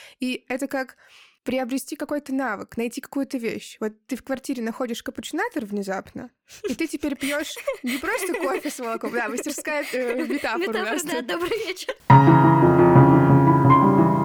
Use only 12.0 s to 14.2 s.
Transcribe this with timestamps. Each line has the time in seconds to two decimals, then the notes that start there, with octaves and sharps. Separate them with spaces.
12.10 C#3 A#5
12.27 E3
12.44 E3
12.62 F2
12.78 F2
12.95 C#3
13.12 E3
13.29 C#3
13.47 E3 B5
13.65 C#3
13.70 C6
13.82 G3
13.98 E3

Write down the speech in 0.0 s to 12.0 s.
И это как приобрести какой-то навык, найти какую-то вещь. Вот ты в квартире находишь капучинатор внезапно, и ты теперь пьешь не просто кофе с молоком, да, мастерская э, метафора. Метафора, да, добрый вечер.